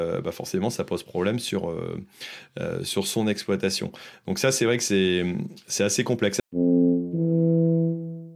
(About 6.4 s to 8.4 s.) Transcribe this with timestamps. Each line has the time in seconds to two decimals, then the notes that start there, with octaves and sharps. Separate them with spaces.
6.54 F2
7.14 E3